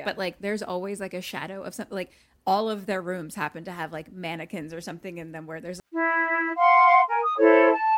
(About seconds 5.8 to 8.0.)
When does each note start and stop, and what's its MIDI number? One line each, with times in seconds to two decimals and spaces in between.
5.92 6.50 64
6.57 7.01 77
6.57 7.01 78
6.57 7.01 84
7.08 7.20 70
7.08 7.20 80
7.23 7.35 87
7.38 7.70 64
7.38 7.70 69
7.38 7.70 72
7.38 7.70 73
7.70 7.94 81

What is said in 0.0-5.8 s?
But like there's always like a shadow of something like all of their rooms happen to have like mannequins or something in them where there's